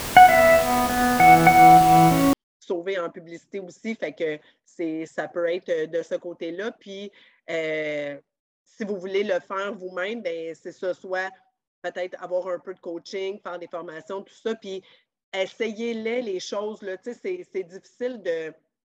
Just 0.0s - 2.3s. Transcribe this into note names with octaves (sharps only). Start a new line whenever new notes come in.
F#5
B3 E5
B3
B3
E3 F#5
E3 F#5
E3
C#4